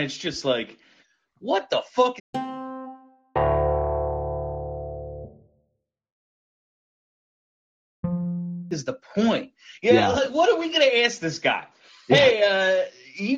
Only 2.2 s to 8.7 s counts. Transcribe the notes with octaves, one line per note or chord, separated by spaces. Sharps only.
C4
D2 A2 A#5
F3